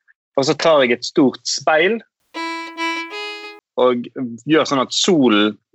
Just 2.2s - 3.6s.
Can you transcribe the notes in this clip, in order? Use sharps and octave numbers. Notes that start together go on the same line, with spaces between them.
E4
E4
G#4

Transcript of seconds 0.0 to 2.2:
Og så tar jeg et stort speil